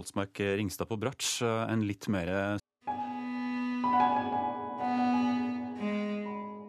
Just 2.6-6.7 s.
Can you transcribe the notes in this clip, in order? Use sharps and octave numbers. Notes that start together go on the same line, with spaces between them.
B3 G#5
B5
F#5
G#5
G#5
G#5
B3 F#5
F#5
G#5
G#3
B5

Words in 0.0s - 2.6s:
Holtsmark Ringstad på bratsj, en litt mer